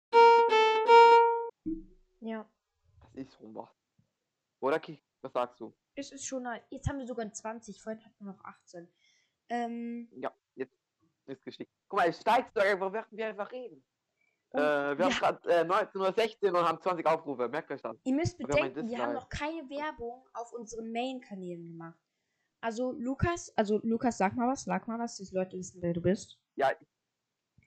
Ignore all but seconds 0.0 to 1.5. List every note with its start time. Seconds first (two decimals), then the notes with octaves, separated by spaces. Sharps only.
0.14 A#4
0.50 A4
0.87 A#4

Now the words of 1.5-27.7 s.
Ja. das ist schon was. Oder Ki? Was sagst du? Es ist schon. Jetzt haben wir sogar 20, vorhin hatten wir noch 18. Ähm, Ja, jetzt ist geschickt. Guck mal, es steigt so einfach, während wir einfach reden. Äh, wir haben ja, gerade äh, 1916 und haben 20 Aufrufe. Merkt euch das. ihr müsst wir haben bedenken, wir haben noch keine Werbung auf unseren Main-Kanälen gemacht. Also, Lukas, also, Lukas, sag mal was, sag mal was, dass die Leute wissen, wer du bist. Ja,